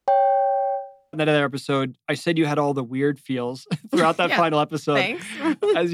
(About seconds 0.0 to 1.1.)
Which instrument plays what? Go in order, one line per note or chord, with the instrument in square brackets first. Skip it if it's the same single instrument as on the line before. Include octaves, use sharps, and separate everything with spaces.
[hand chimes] C#5 G5